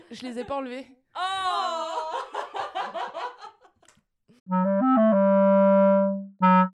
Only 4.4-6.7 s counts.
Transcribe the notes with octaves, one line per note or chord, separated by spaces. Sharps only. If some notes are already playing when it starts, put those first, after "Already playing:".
F#3
G3
C4
A3
G3
F#3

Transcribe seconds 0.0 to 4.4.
Je les ai pas enlevées. Oh